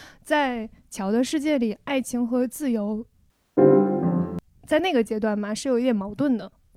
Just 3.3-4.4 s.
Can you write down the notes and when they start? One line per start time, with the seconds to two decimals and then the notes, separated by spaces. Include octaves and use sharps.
3.57 D3 G3 C4 F4
4.03 F2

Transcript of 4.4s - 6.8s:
在那个阶段嘛是有一点矛盾的。